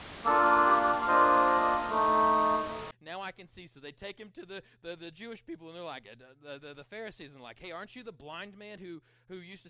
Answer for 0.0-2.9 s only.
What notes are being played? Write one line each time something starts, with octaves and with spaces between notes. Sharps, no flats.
A#3 D4 F4 A4
G4
F5
A#3 D4 F4 C5 D#5
A3 D#4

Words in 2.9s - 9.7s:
Now I can see. So they take him to the, the, the Jewish people, and they're like, uh, the, the, the Pharisees, and like, Hey, aren't you the blind man who, who used to